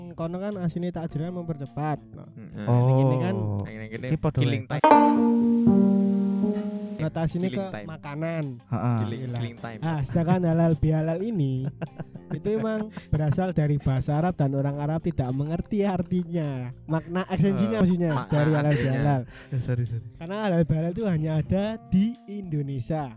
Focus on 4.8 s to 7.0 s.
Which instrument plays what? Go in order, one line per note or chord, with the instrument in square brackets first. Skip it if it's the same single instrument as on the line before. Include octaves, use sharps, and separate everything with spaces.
[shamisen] D#4
[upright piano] A#3 [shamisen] D4
[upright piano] A#3
A#3
G3
G#3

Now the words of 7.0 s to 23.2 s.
konotasinya ke time. makanan. Heeh. Killing, time. Ah, sedangkan halal bihalal ini itu emang berasal dari bahasa Arab dan orang Arab tidak mengerti artinya, makna esensinya maksudnya dari halal bihalal. Eh, sorry sorry. Karena halal bihalal itu hanya ada di Indonesia.